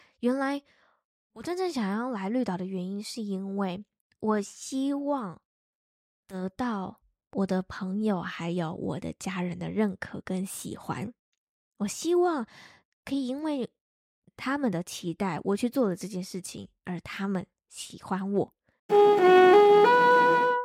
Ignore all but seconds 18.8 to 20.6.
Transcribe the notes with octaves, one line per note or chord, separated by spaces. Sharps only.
G#4
F#4
G#4
B4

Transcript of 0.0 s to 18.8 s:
原来我真正想要来绿岛的原因，是因为我希望得到我的朋友还有我的家人的认可跟喜欢。我希望可以因为他们的期待，我去做了这件事情，而他们喜欢我。